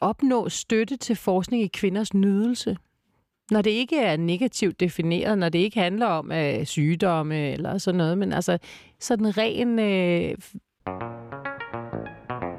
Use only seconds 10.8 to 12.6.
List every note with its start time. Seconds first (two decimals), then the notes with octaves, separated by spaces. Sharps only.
10.87 F#2
11.01 A#2
11.32 C#3
11.45 C#4
11.60 A#4
11.74 A#2
11.93 A1
12.06 G#5
12.30 B2
12.42 F2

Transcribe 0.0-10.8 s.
opnå støtte til forskning i kvinders nydelse? Når det ikke er negativt defineret, når det ikke handler om uh, sygdomme eller sådan noget, men altså sådan ren øh,